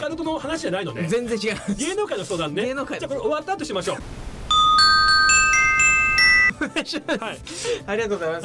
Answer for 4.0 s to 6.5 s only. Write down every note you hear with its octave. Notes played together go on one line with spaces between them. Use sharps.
D#6
G6
G6
E7
C7
E7
B6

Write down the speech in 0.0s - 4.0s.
オカルトの話じゃないのね。全然違います。芸能界の相談ね。芸能界じゃあこれ終わった後しましょう。